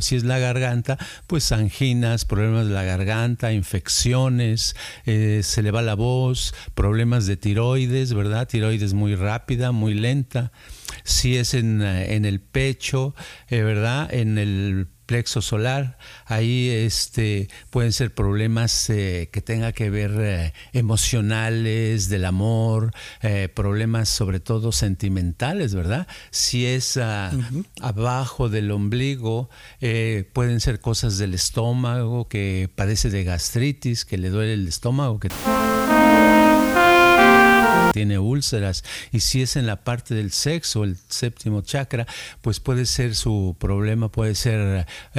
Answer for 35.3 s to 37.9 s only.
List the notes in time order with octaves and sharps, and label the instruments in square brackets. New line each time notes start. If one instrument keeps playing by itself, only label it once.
[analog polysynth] A3 [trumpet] C4
[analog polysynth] A#3 [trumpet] D#4
[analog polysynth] C4
D4
C4
[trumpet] F4
[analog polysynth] A#3 [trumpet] G4
[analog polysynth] A3 [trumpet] A#4
[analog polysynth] F3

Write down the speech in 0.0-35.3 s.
Si es la garganta, pues anginas, problemas de la garganta, infecciones, eh, se le va la voz, problemas de tiroides, ¿verdad? Tiroides muy rápida, muy lenta. Si es en, eh, en el pecho, eh, ¿verdad? En el plexo solar, ahí este, pueden ser problemas eh, que tenga que ver eh, emocionales, del amor, eh, problemas sobre todo sentimentales, ¿verdad? Si es ah, abajo del ombligo, pueden ser cosas del estómago, que padece de gastritis, que le duele el estómago, que